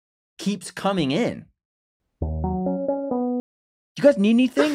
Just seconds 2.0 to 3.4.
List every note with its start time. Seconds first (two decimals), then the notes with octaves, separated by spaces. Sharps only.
2.21 D#2
2.44 F#3
2.66 C#4
2.88 C#4
3.11 B3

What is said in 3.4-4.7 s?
You guys need anything?